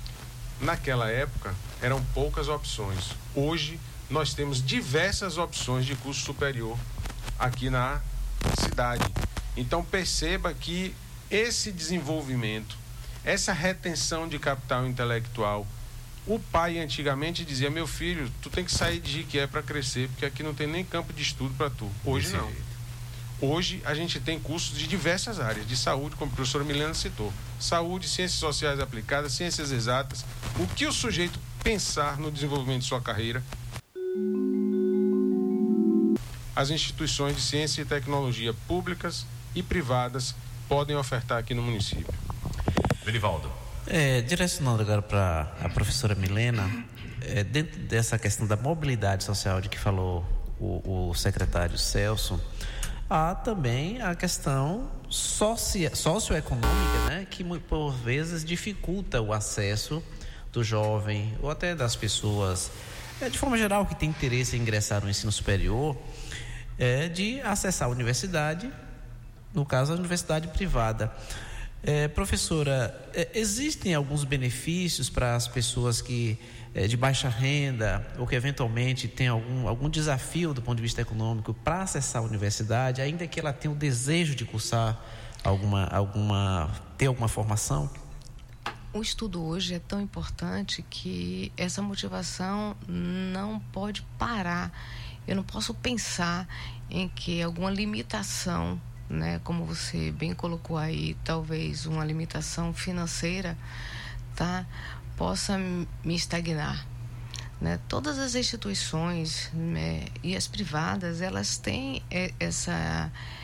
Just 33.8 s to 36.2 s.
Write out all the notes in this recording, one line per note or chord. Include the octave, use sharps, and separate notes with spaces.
F#4
G#3
C4
G#3
F#4
G#3
C4
F#3
A3
E4
C4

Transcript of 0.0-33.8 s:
Naquela época, eram poucas opções. Hoje, nós temos diversas opções de curso superior aqui na cidade. Então, perceba que esse desenvolvimento, essa retenção de capital intelectual, o pai antigamente dizia: Meu filho, tu tem que sair de Jiquié para crescer, porque aqui não tem nem campo de estudo para tu. Hoje Desse não. jeito. Hoje a gente tem cursos de diversas áreas, de saúde, como a professora Milena citou. Saúde, ciências sociais aplicadas, ciências exatas. O que o sujeito pensar no desenvolvimento de sua carreira,